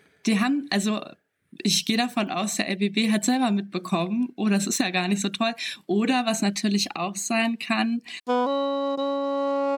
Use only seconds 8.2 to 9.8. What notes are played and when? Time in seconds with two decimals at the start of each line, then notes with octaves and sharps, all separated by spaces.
8.28 B3
8.46 C#4
8.97 C#4